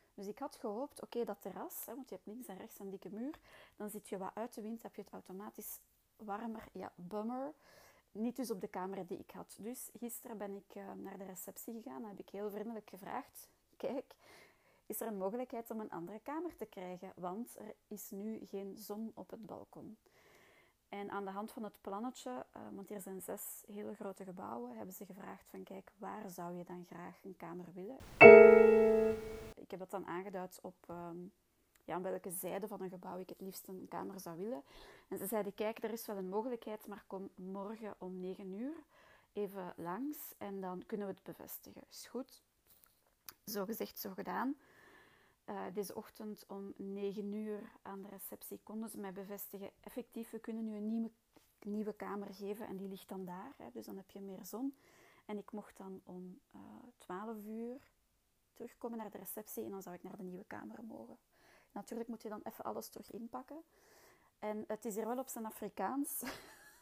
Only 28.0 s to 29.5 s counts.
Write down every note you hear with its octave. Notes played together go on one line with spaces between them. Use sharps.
A3 G#4 A#4 E5 C#7 E7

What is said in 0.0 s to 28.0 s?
Dus ik had gehoopt, oké, dat terras, hè, want je hebt links en rechts een dikke muur, dan zit je wat uit de wind, heb je het automatisch warmer. Ja, bummer. Niet dus op de kamer die ik had. Dus gisteren ben ik uh, naar de receptie gegaan en heb ik heel vriendelijk gevraagd, kijk, is er een mogelijkheid om een andere kamer te krijgen? Want er is nu geen zon op het balkon. En aan de hand van het plannetje, uh, want hier zijn zes hele grote gebouwen, hebben ze gevraagd van kijk, waar zou je dan graag een kamer willen?